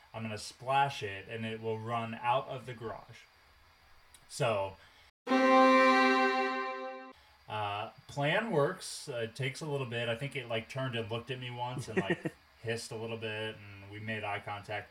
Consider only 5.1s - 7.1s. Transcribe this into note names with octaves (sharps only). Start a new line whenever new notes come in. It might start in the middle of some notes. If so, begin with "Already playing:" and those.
C4 G4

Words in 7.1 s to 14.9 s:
uh, plan works. Uh, it takes a little bit. I think it like turned and looked at me once and like hissed a little bit, and we made eye contact.